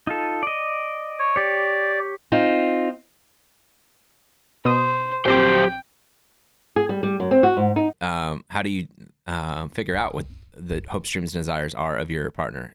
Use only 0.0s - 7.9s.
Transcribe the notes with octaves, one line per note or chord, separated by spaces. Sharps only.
D#4 F4 A4
D5 D#5
C#5
G4 C#5 D5
C4 D#4 F4
B2 C5 D#6
A#1 F#3 C4 G4 C5 G5 D6
G#4
G3
G3
F#2
C4
F#4
G#2
D#4